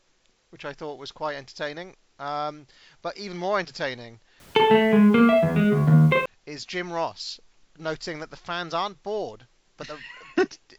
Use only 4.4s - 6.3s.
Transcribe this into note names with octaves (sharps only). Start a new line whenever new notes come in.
A4
A3
G#3
A#3
E5
E2
G#3
D2
D#2
C5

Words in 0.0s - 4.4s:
which I thought was quite entertaining. Um, but even more entertaining